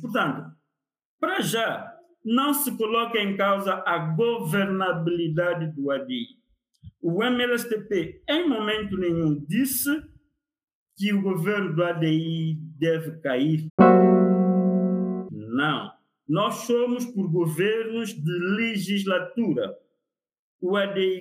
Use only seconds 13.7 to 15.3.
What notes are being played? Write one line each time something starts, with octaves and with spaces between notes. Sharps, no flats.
F#3 G3 A#3 F#4 C5 E5